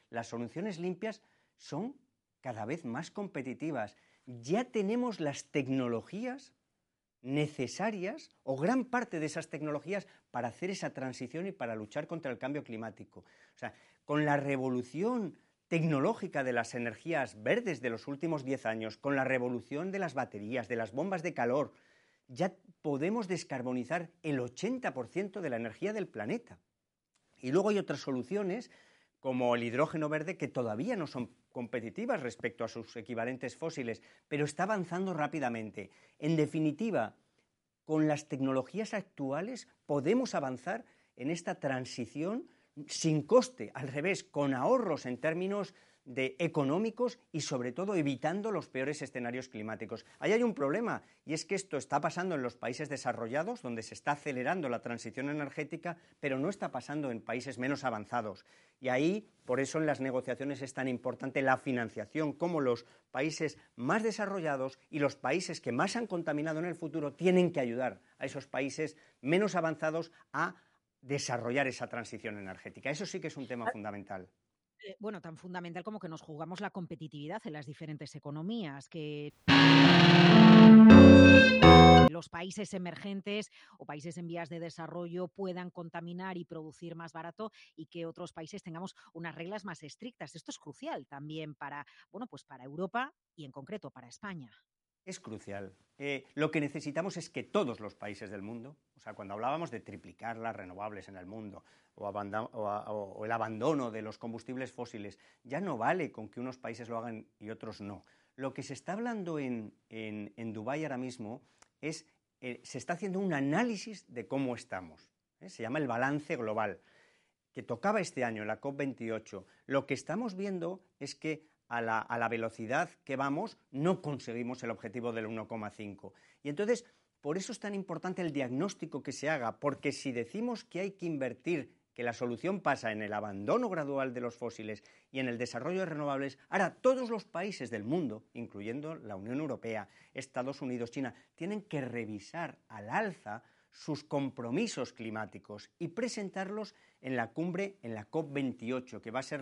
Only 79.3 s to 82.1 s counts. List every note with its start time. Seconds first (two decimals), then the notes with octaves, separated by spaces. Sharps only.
79.49 D#3 C#4
79.84 D#3 F3
80.29 A3
80.90 F#2 C5
81.63 E2 C5 F#5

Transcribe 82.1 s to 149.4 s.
los países emergentes o países en vías de desarrollo puedan contaminar y producir más barato y que otros países tengamos unas reglas más estrictas. Esto es crucial también para, bueno, pues para Europa y en concreto para España es crucial. Eh, lo que necesitamos es que todos los países del mundo, o sea, cuando hablábamos de triplicar las renovables en el mundo o, el abandono de los combustibles fósiles, ya no vale con que unos países lo hagan y otros no. Lo que se está hablando en, en, Dubái ahora mismo es, eh, se está haciendo un análisis de cómo estamos. ¿eh? Se llama el balance global, que tocaba este año en la COP28. Lo que estamos viendo es que a la, velocidad que vamos, no conseguimos el objetivo del 1,5. Y entonces, por eso es tan importante el diagnóstico que se haga, porque si decimos que hay que invertir, que la solución pasa en el abandono gradual de los fósiles y en el desarrollo de renovables, ahora todos los países del mundo, incluyendo la Unión Europea, Estados Unidos, China, tienen que revisar al alza sus compromisos climáticos y presentarlos en la cumbre, en la COP28, que va a ser